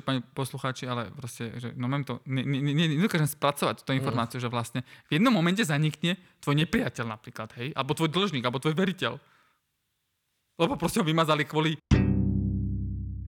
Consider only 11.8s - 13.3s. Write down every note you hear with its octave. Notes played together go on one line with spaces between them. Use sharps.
C2 G2 B2 F#3